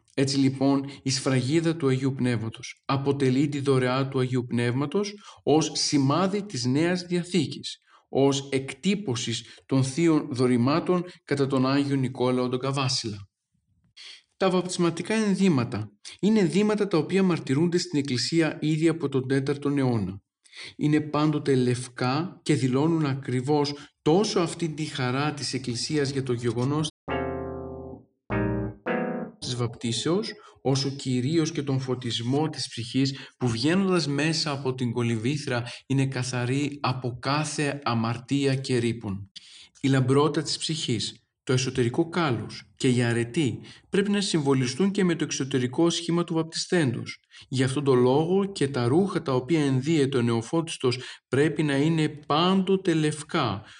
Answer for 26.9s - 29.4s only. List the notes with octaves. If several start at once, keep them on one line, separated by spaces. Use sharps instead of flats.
E2 C3 C4 C#4 A4 F5
A#1 G#2 G3 G#3 D#4
E3 F3 G#3 A#3 B3